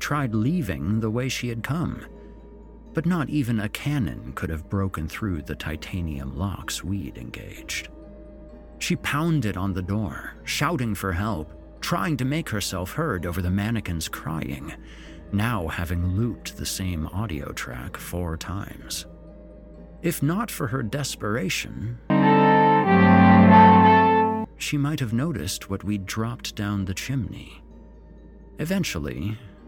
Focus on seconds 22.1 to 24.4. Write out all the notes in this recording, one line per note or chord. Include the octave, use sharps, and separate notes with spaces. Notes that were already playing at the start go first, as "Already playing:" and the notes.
Already playing: D3 G3 C4 D#4
A4
G2 F#3 A3 C4 G4
A4
A4
A3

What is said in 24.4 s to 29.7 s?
she might have noticed what we'd dropped down the chimney. Eventually,